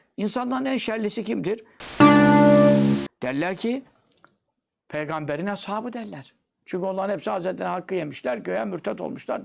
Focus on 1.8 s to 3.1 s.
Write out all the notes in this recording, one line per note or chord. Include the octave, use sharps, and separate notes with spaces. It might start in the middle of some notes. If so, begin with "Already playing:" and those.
C#2 D4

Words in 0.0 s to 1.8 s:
insanların en şerlisi kimdir?